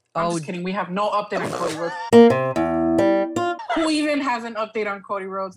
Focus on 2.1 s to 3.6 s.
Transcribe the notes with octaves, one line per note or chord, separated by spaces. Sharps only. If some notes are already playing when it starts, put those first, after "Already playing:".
A#3
C3
E2
G3
F4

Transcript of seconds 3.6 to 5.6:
Who even has an update on Cody Rhodes?